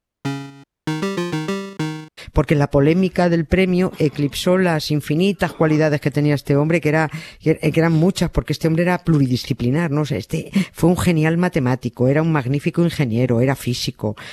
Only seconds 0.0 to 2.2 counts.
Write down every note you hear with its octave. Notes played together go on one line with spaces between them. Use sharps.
C#3 C#4
D#3 D#4
G3 G4
F3 F4
D#3 D#4
G3 G4
D#3 D#4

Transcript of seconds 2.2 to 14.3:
porque la polémica del premio eclipsó las infinitas cualidades que tenía este hombre, que era, que eran muchas, porque este hombre era pluridisciplinar, ¿no? O este fue un genial matemático, era un magnífico ingeniero, era físico,